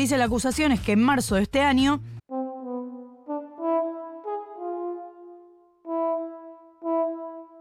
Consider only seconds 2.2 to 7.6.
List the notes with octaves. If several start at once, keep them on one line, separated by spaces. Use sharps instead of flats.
C4
B3
D4
E4
G#4
F4
E4
E4